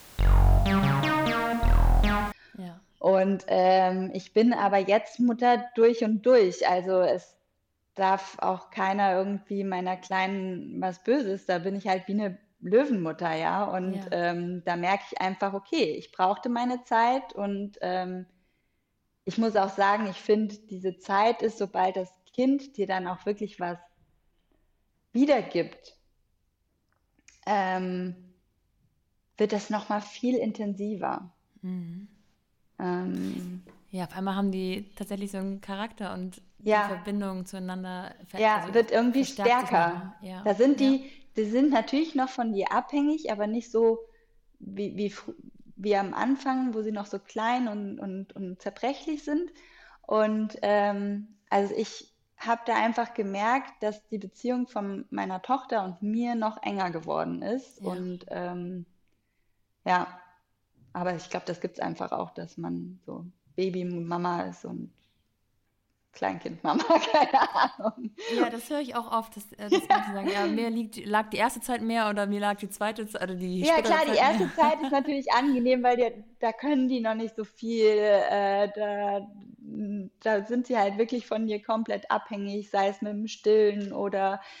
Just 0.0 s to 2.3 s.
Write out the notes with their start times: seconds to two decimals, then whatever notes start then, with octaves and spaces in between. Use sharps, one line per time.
0.19 F#1
0.66 G3
0.83 C#3
1.03 D#4
1.26 A#3
1.63 E1
2.03 G#3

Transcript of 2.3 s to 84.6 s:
Ja. Und ähm, ich bin aber jetzt Mutter durch und durch. Also es darf auch keiner irgendwie meiner Kleinen was Böses. Da bin ich halt wie eine Löwenmutter, ja. Und ja. Ähm, da merke ich einfach, okay, ich brauchte meine Zeit und ähm, ich muss auch sagen, ich finde, diese Zeit ist, sobald das Kind dir dann auch wirklich was wiedergibt, ähm, wird das nochmal viel intensiver. Mhm. Ähm, ja, auf einmal haben die tatsächlich so einen Charakter und ja. die Verbindung zueinander Ja, also wird irgendwie stärker. Ja. Da sind die, ja. die sind natürlich noch von dir abhängig, aber nicht so wie, wie, wie am Anfang, wo sie noch so klein und, und, und zerbrechlich sind. Und ähm, also ich habe da einfach gemerkt, dass die Beziehung von meiner Tochter und mir noch enger geworden ist. Ja. Und ähm, ja, aber ich glaube, das gibt es einfach auch, dass man so Babymama ist und Kleinkindmama, keine Ahnung. Ja, das höre ich auch oft, dass, äh, dass Menschen sagen, ja, mir liegt, lag die erste Zeit mehr oder mir lag die zweite Zeit oder die Ja, klar, Zeit die erste mehr. Zeit ist natürlich angenehm, weil die, da können die noch nicht so viel, äh, da, da sind sie halt wirklich von dir komplett abhängig, sei es mit dem Stillen oder